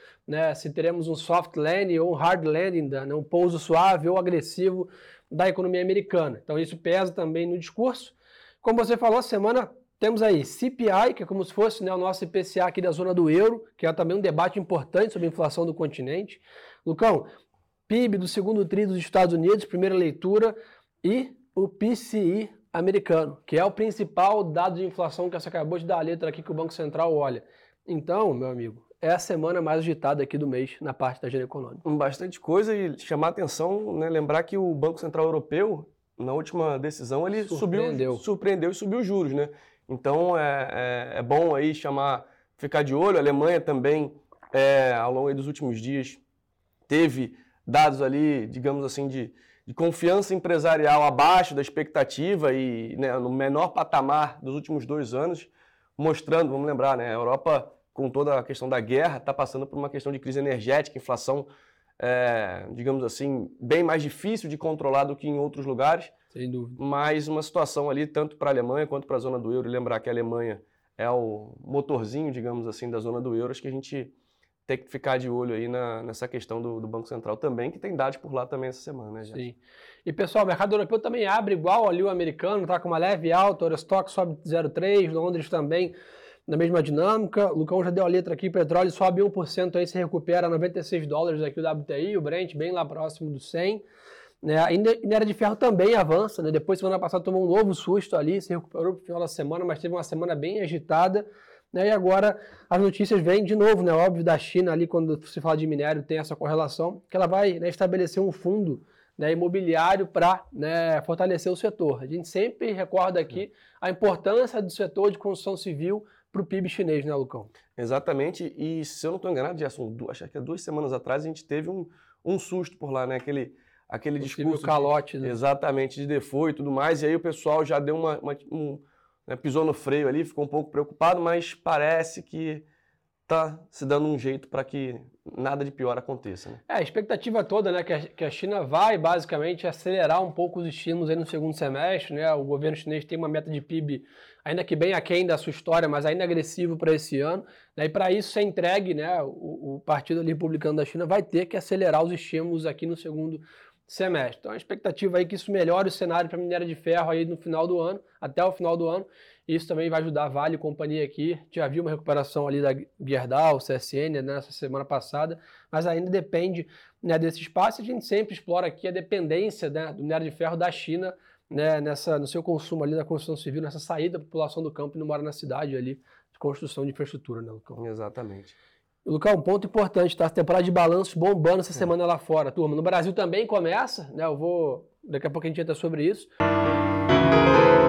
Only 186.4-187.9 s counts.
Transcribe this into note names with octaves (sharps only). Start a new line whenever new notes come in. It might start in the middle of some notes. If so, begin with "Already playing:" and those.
Already playing: G2 D#3 D4 E4
G2 D#3
D2 C#3 E3 E4 F#4
G#4 A#4
C5
D2 C#3 E3 A4 B4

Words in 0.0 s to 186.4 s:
né, se teremos um soft landing ou um hard landing, né, um pouso suave ou agressivo da economia americana. Então isso pesa também no discurso. Como você falou, semana temos aí CPI, que é como se fosse né, o nosso IPCA aqui da zona do euro, que é também um debate importante sobre a inflação do continente. Lucão, PIB do segundo tri dos Estados Unidos, primeira leitura, e o PCI americano, que é o principal dado de inflação que você acabou de dar a letra aqui que o Banco Central olha. Então, meu amigo, é a semana mais agitada aqui do mês na parte da agenda econômica. Bastante coisa e chamar a atenção, né, lembrar que o Banco Central Europeu, na última decisão, ele surpreendeu, subiu, surpreendeu e subiu os juros, né? Então é, é, é bom aí chamar, ficar de olho. A Alemanha também, é, ao longo dos últimos dias, teve dados ali, digamos assim, de, de confiança empresarial abaixo da expectativa e né, no menor patamar dos últimos dois anos, mostrando, vamos lembrar, né, a Europa, com toda a questão da guerra, está passando por uma questão de crise energética, inflação, é, digamos assim, bem mais difícil de controlar do que em outros lugares. Sem dúvida. Mas uma situação ali, tanto para a Alemanha quanto para a zona do euro, e lembrar que a Alemanha é o motorzinho, digamos assim, da zona do euro, acho que a gente ter que ficar de olho aí na, nessa questão do, do, Banco Central também, que tem dados por lá também essa semana, né, gente? Sim. E pessoal, o mercado europeu também abre igual ali o americano, tá com uma leve alta, o Eurostock sobe 0,3, Londres também na mesma dinâmica. Lucão já deu a letra aqui, petróleo sobe 1% aí, se recupera 96 dólares aqui o WTI, o Brent bem lá próximo do 100. Né? A minério de ferro também avança, né? Depois, semana passada, tomou um novo susto ali, se recuperou no final da semana, mas teve uma semana bem agitada. Né? E agora as notícias vêm de novo, né? Óbvio, da China ali, quando se fala de minério, tem essa correlação, que ela vai né, estabelecer um fundo né, imobiliário para né, fortalecer o setor. A gente sempre recorda aqui a importância do setor de construção civil para o PIB chinês, né, Lucão? Exatamente, e se eu não estou enganado, Gerson, acho que há duas semanas atrás a gente teve um, um susto por lá, né? Aquele, aquele discurso. calote, de, né? Exatamente, de default e tudo mais, e aí o pessoal já deu uma, uma um, né, pisou no freio ali, ficou um pouco preocupado, mas parece que está se dando um jeito para que nada de pior aconteça. Né? É, a expectativa toda né, que, a, China vai basicamente acelerar um pouco os estímulos aí no segundo semestre. Né? O governo chinês tem uma meta de PIB, ainda que bem aquém da sua história, mas ainda agressivo para esse ano. Né? E para isso ser entregue, né, o, o Partido Republicano da China vai ter que acelerar os estímulos aqui no segundo semestre. Então a expectativa aí é que isso melhore o cenário para a minéria de ferro aí no final do ano, até o final do ano. Isso também vai ajudar a Vale e companhia aqui. Já viu uma recuperação ali da Gerdau, CSN, né, nessa semana passada, mas ainda depende né, desse espaço. A gente sempre explora aqui a dependência né, do minério de ferro da China né, nessa, no seu consumo ali da construção civil, nessa saída da população do campo e não mora na cidade ali, de construção de infraestrutura, né, Lucão? Exatamente. Lucão, um ponto importante, tá? Temporada de balanços bombando essa é. semana lá fora, turma. No Brasil também começa, né? Eu vou. Daqui a pouco a gente entra sobre isso.